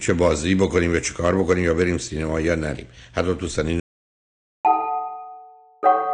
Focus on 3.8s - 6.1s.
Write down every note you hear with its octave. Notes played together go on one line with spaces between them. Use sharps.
A4 F#5 A5
A4 C#5 F#5 C#6